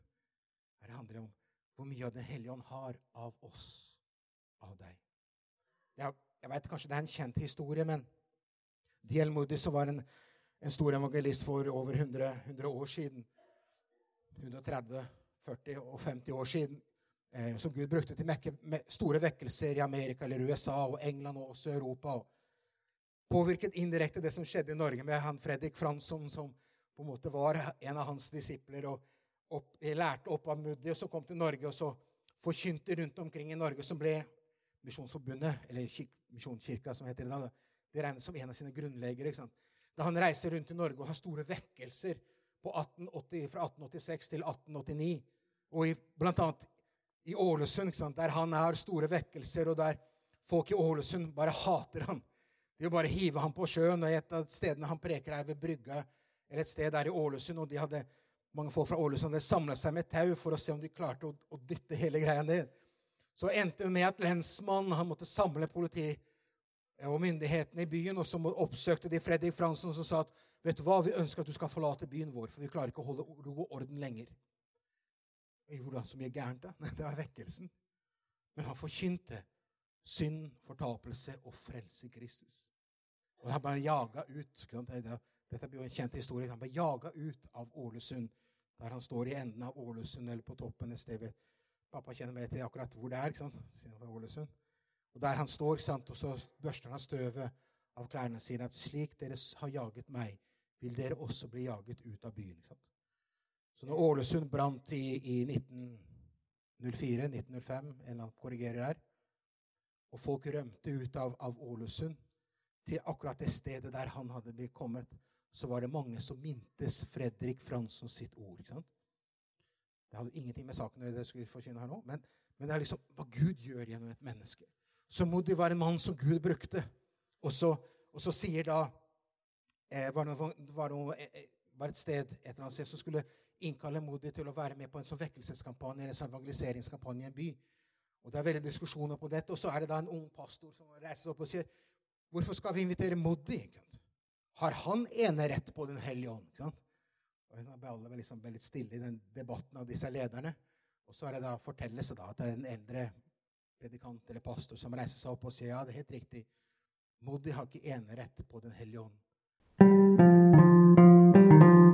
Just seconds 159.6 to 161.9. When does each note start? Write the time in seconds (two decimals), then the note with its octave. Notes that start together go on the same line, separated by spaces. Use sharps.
159.81 G3
160.19 F3
160.53 D#3
160.58 F3
160.97 F3
161.35 G3
161.51 D#3
161.61 F3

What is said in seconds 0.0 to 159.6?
Her handler det om hvor mye av Den hellige ånd har av oss, av deg. Jeg, jeg vet kanskje det er en kjent historie, men D.L. Moody, var en, en, stor evangelist for over 100, 100, år siden 130, 40 og 50 år siden, eh, som Gud brukte til mekke, store vekkelser i Amerika eller USA og England og også Europa. og Påvirket indirekte det som skjedde i Norge med han Fredrik Fransson, som på en måte var en av hans disipler. og opp, lærte opp av Muddi, og så kom til Norge og så forkynte rundt omkring i Norge, som ble Misjonsforbundet, eller Misjonskirka, som heter det i dag, det regnes som en av sine grunnleggere. Da han reiser rundt i Norge og har store vekkelser 1880, fra 1886 til 1889, og i, blant annet i Ålesund, der han har store vekkelser, og der folk i Ålesund bare hater ham. De vil bare hive ham på sjøen. og Et av stedene han preker, er ved brygga, eller et sted der i Ålesund. og de hadde, Mange folk fra Ålesund hadde samla seg med tau for å se om de klarte å, å dytte hele greia ned så endte det med at lensmannen han måtte samle politi og myndighetene i byen, og så oppsøkte de Fredrik Fransson som sa at vet du hva, vi ønsker at du skal forlate byen vår, for vi klarer ikke å holde ro og orden lenger. Gjorde han så mye gærent, da? Det var vekkelsen. Men han forkynte synd, fortapelse og frelse i Kristus. Og han ble jaga ut. Dette blir jo en kjent historie. Han ble jaga ut av Ålesund, der han står i enden av Ålesund, eller på toppen et sted Pappa kjenner mer til akkurat hvor det er. ikke sant? Siden fra Ålesund. Og Der han står, sant? og så børster han støvet av klærne sine. At slik dere har jaget meg, vil dere også bli jaget ut av byen. ikke sant? Så når Ålesund brant i, i 1904, 1905, en eller annen korrigerer der, og folk rømte ut av, av Ålesund til akkurat det stedet der han hadde blitt kommet, så var det mange som mintes Fredrik Fransson sitt ord. ikke sant? Det hadde ingenting med saken å gjøre, det skulle forkynne her nå. Men, men, det er liksom hva Gud gjør gjennom et menneske. Så Modi var en mann som Gud brukte. Og så, og så sier da eh, var, det, var, det, eh, eh, var, et sted et eller annet sted som skulle innkalle Modi til å være med på en sånn vekkelseskampanje eller sånn evangeliseringskampanje i en by. Og Det er veldig diskusjoner på dette. Og så er det da en ung pastor som reiser opp og sier Hvorfor skal vi invitere Modi? Har han enerett på Den hellige ånd? Ikke sant? Og så ble alle liksom litt stille i den debatten av disse lederne. Og så er det da fortelles da at det er en eldre predikant eller pastor som reiser seg opp og sier ja, det er helt riktig. Modi har ikke enerett på Den hellige ånd,